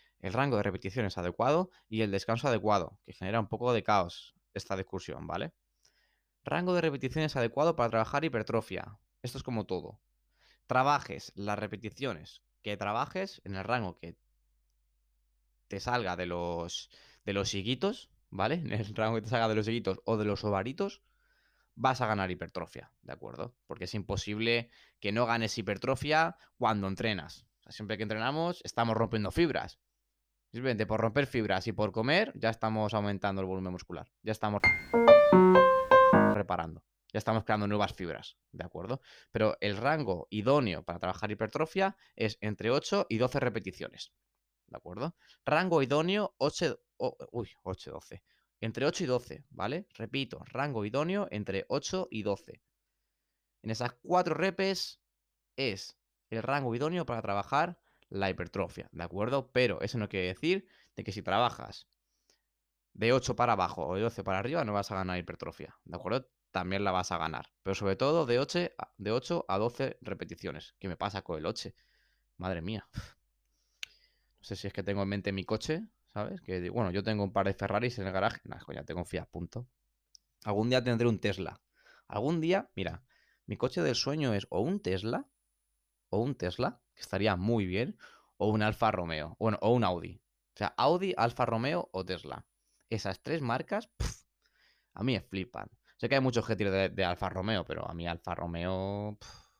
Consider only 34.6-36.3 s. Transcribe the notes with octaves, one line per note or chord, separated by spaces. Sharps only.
C7
A#3
D5
F#3
C5
C5
G#1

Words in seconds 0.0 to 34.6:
El rango de repeticiones adecuado y el descanso adecuado, que genera un poco de caos esta discusión, ¿vale? Rango de repeticiones adecuado para trabajar hipertrofia. Esto es como todo. Trabajes las repeticiones que trabajes en el rango que te salga de los, de los higuitos, ¿vale? En el rango que te salga de los higuitos o de los ovaritos, vas a ganar hipertrofia, ¿de acuerdo? Porque es imposible que no ganes hipertrofia cuando entrenas. O sea, siempre que entrenamos estamos rompiendo fibras. Simplemente por romper fibras y por comer ya estamos aumentando el volumen muscular, ya estamos